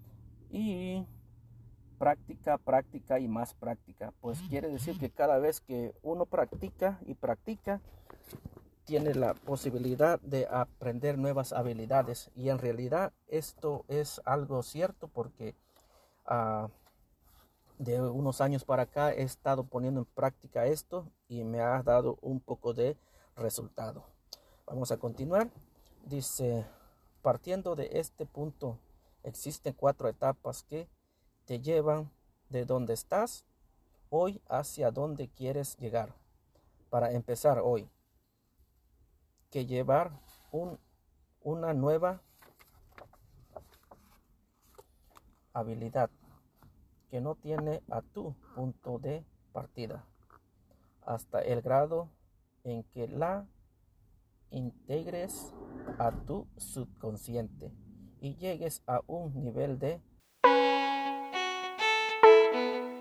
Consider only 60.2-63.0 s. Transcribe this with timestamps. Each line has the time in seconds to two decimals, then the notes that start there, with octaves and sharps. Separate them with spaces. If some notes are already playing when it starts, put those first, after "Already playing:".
60.44 C#4 B4
61.33 F#4
61.79 A4
62.23 E4 A4
62.53 B3